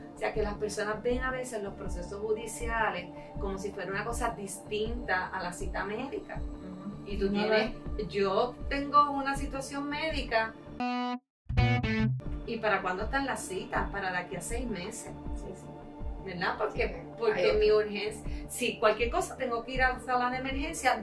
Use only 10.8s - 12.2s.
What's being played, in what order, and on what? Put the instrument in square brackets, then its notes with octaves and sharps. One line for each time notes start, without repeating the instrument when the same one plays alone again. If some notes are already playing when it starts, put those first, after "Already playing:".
Already playing: [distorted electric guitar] B3
[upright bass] B2
[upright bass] A#2 [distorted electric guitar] B3
[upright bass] A2 [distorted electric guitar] A3
[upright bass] C3